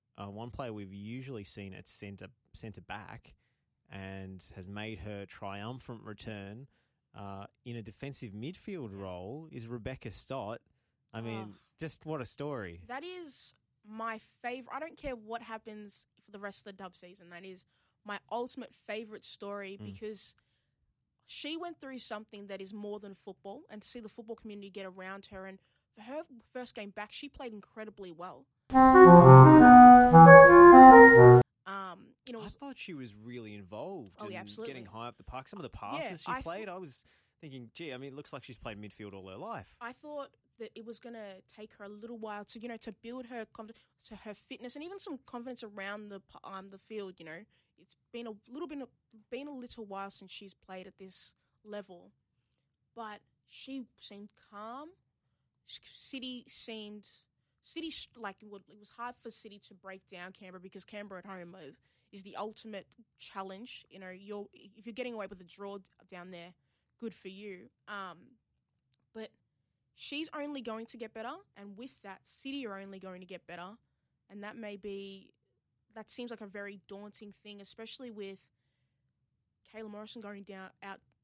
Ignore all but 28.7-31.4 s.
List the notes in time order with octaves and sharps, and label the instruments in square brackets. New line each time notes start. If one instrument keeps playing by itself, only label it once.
[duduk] C4
F#4
F3
C3
D#4
B3
E3
C#5
F4
C4
A#4
B2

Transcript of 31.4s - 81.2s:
Um, you know, I thought she was really involved Oh, in yeah, absolutely. getting high up the park. Some of the passes she I played, thought- I was thinking, gee, I mean, it looks like she's played midfield all her life. I thought that it was going to take her a little while to, you know, to build her confidence, to her fitness and even some confidence around the um the field. You know, it's been a little bit been a little while since she's played at this level, but she seemed calm. City seemed City like it was hard for City to break down Canberra because Canberra at home is, is the ultimate challenge. You know, you're if you're getting away with a draw down there, good for you. Um, but she's only going to get better, and with that, City are only going to get better, and that may be that seems like a very daunting thing, especially with Kayla Morrison going down out